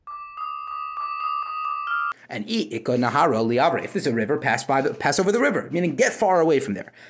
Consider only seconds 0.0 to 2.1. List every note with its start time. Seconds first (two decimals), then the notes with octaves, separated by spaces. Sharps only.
0.07 D6
0.37 D#6
0.67 D6
0.97 D6
1.20 D#6
1.43 D6
1.65 D6
1.87 F6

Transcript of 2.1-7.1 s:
and eat ikod nahara. If there's a river, pass by the, pass over the river. Meaning, get far away from there.